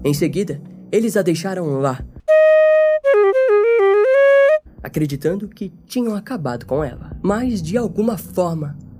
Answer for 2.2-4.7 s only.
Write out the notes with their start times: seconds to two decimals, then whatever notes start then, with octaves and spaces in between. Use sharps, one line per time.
2.28 D#5
3.04 C#5
3.14 G#4
3.24 G4
3.34 C5
3.49 G#4
3.64 A#4
3.79 G4
3.94 G#4
4.04 C5
4.14 C#5
4.49 D#5